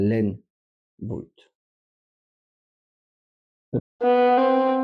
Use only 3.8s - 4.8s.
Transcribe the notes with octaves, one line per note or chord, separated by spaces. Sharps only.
B3
C4